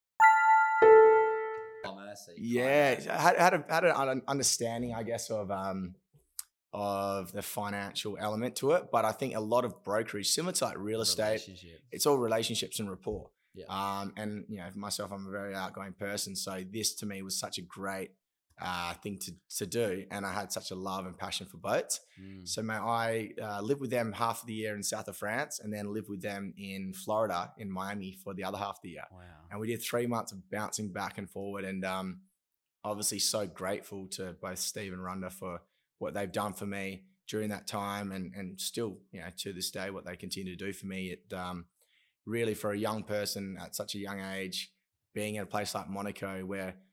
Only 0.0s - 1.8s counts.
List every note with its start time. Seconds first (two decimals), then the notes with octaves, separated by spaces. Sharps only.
0.20 A5 F6 B6
0.82 A4